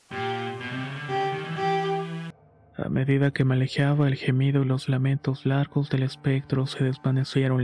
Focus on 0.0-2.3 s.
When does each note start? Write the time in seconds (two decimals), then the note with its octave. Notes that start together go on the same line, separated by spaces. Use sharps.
0.11 A#2 G4
0.60 B2
0.72 C3
0.84 C#3
0.96 D3
1.08 C#3 G4
1.20 D3
1.32 D#3
1.45 E3
1.56 E3 G4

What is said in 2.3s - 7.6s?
A medida que me alejaba, el gemido y los lamentos largos del espectro se desvanecieron